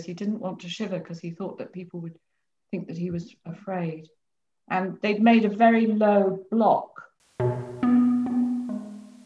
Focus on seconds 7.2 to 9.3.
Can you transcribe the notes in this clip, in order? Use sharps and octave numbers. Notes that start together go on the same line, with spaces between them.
B2
B3
B3
G#3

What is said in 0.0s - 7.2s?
He didn't want to shiver because he thought that people would think that he was afraid. And they'd made a very low block